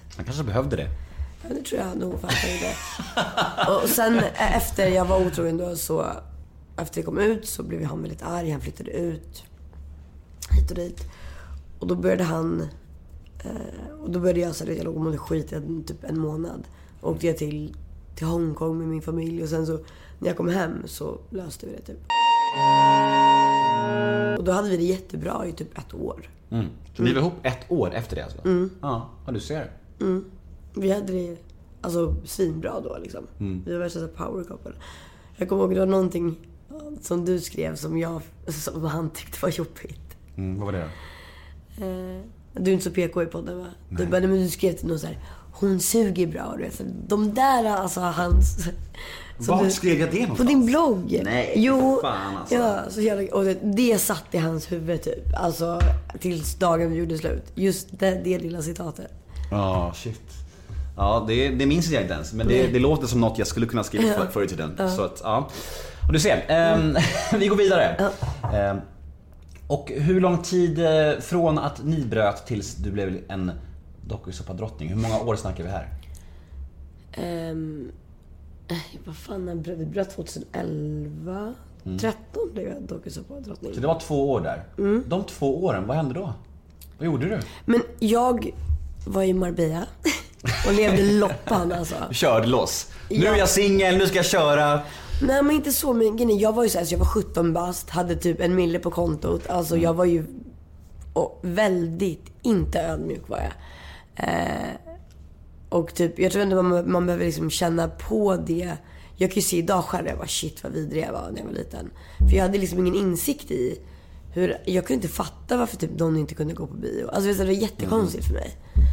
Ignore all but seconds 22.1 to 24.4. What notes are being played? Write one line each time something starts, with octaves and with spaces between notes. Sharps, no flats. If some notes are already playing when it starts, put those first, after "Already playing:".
Already playing: A#5
C#3 G#3 A#5
A#5
A#2 G#3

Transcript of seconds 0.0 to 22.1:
Han kanske behövde det. Ja, det tror jag nog för att han gjorde. Och sen eh, efter jag var otrogen då så... Efter jag kom ut så blev han väldigt arg. Han flyttade ut. Hit och dit. Och då började han... Eh, och då började jag så jag låg och mådde skit i typ en månad. Åkte jag till, till Hongkong med min familj och sen så när jag kom hem så löste vi det typ.